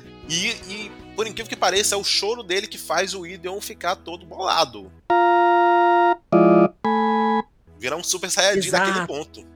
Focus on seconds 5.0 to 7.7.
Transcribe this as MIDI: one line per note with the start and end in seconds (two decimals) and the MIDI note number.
5.10 6.12 65
5.10 6.12 77
5.10 6.12 82
6.33 6.66 53
6.33 6.66 56
6.33 6.66 64
6.33 6.66 65
6.33 6.66 74
6.33 6.66 75
6.85 7.40 57
6.85 7.40 80
6.85 7.40 83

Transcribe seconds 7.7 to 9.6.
Virar um Super Saiyajin Exato. naquele ponto.